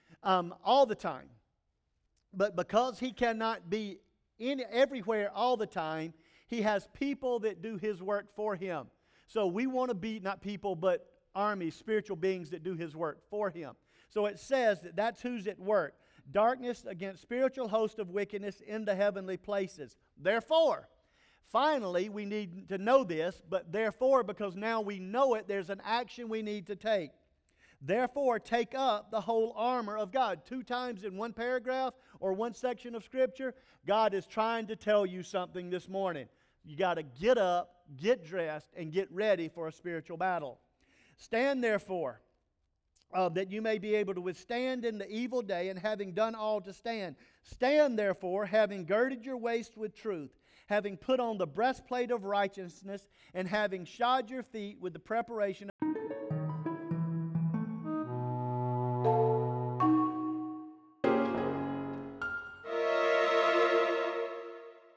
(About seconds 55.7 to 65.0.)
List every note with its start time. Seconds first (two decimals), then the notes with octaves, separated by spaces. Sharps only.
55.82 D#4
55.95 A4
56.11 C#5
56.30 D#3
56.49 B5
56.66 E4
56.91 E3
57.35 E3
57.54 A3
57.82 D#4
58.04 B2
59.05 A4 F5 A5
59.80 D#4 F#5 C#6
61.04 A#3 C#4 F4 G4 G#4 C5
61.34 F#1 G#4
62.22 F6
62.67 F4 A#4 C#5 D#5 E5